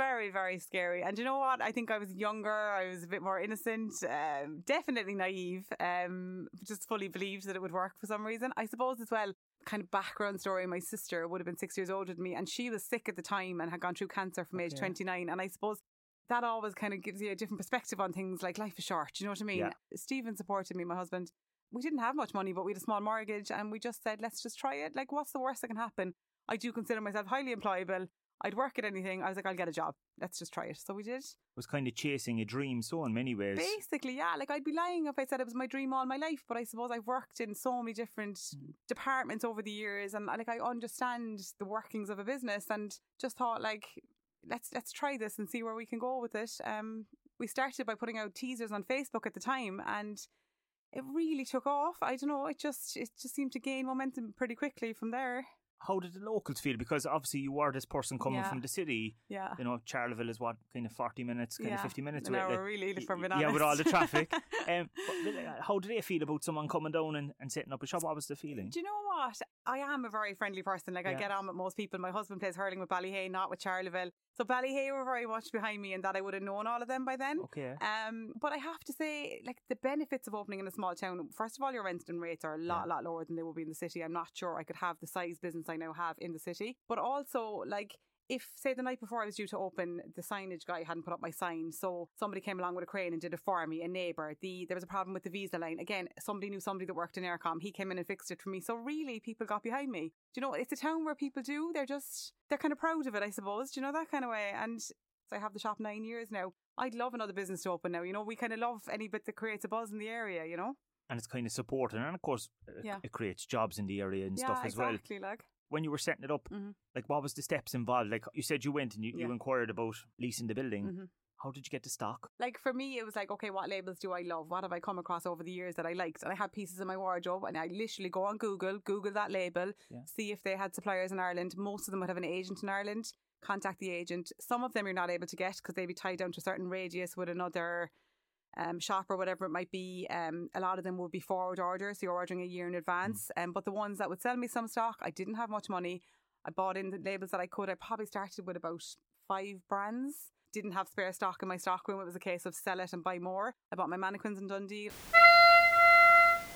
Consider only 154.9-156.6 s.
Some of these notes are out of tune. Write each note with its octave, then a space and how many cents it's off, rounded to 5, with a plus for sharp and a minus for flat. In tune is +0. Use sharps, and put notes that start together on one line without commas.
F5 -30
F5 -35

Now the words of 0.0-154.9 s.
very, very scary. And you know what? I think I was younger. I was a bit more innocent. Um, definitely naive. Um, just fully believed that it would work for some reason. I suppose as well. Kind of background story. My sister would have been six years older than me, and she was sick at the time and had gone through cancer from okay. age twenty nine. And I suppose that always kind of gives you a different perspective on things like life is short. Do You know what I mean? Yeah. Stephen supported me, my husband. We didn't have much money, but we had a small mortgage, and we just said, let's just try it. Like, what's the worst that can happen? I do consider myself highly employable. I'd work at anything. I was like, I'll get a job. Let's just try it. So we did. It was kind of chasing a dream, so in many ways. Basically, yeah. Like I'd be lying if I said it was my dream all my life, but I suppose I've worked in so many different mm. departments over the years, and like I understand the workings of a business, and just thought like, let's let's try this and see where we can go with it. Um, we started by putting out teasers on Facebook at the time, and it really took off. I don't know. It just it just seemed to gain momentum pretty quickly from there how did the locals feel? Because obviously you were this person coming yeah. from the city. Yeah. You know, Charleville is what kind of forty minutes, kind yeah. of fifty minutes An away. Hour really, from Yeah, with all the traffic. um, but how did they feel about someone coming down and, and setting up a shop? What was the feeling? Do you know what? I am a very friendly person. Like yeah. I get on with most people. My husband plays hurling with Ballyhea, not with Charleville. So Ballyhea were very much behind me and that I would have known all of them by then. Okay. Um, but I have to say, like the benefits of opening in a small town. First of all, your rent and rates are a lot, yeah. lot lower than they would be in the city. I'm not sure I could have the size business I now have in the city. But also, like if say the night before I was due to open, the signage guy hadn't put up my sign, so somebody came along with a crane and did it for me. A neighbour, the there was a problem with the visa line. Again, somebody knew somebody that worked in Eircom. He came in and fixed it for me. So really, people got behind me. Do you know? It's a town where people do. They're just they're kind of proud of it, I suppose. Do you know that kind of way? And I have the shop nine years now. I'd love another business to open now. You know, we kind of love any bit that creates a buzz in the area. You know and it's kind of supporting, and of course, yeah. it creates jobs in the area and yeah, stuff as exactly, well. Exactly, like when you were setting it up, mm-hmm. like what was the steps involved? Like you said, you went and you, yeah. you inquired about leasing the building. Mm-hmm. How did you get the stock? Like for me, it was like, okay, what labels do I love? What have I come across over the years that I liked? And I had pieces in my wardrobe, and I literally go on Google, Google that label, Yeah. see if they had suppliers in Ireland. Most of them would have an agent in Ireland. Contact the agent. Some of them you're not able to get because they'd be tied down to a certain radius with another um, shop or whatever it might be. Um, a lot of them would be forward orders, so you're ordering a year in advance. Um, but the ones that would sell me some stock, I didn't have much money. I bought in the labels that I could. I probably started with about five brands. Didn't have spare stock in my stock room. It was a case of sell it and buy more. I bought my mannequins in Dundee.